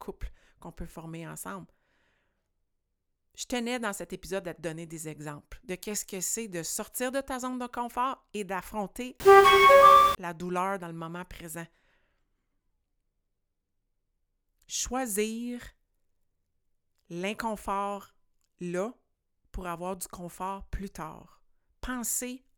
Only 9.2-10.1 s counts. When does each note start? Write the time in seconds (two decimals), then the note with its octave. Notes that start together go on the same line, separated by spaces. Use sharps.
9.25 G4
9.44 C#6
9.69 C#5
9.81 D6